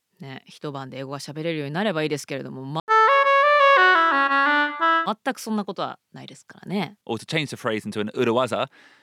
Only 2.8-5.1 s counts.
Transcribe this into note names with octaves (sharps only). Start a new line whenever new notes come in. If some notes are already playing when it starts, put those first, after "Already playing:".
A4
C#5
C#5
D5
C#5
F#4
E4
C#4
C#4
D4
E4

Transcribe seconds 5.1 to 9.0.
全くそんなことはないですからね。Or to change the phrase into an urawaza,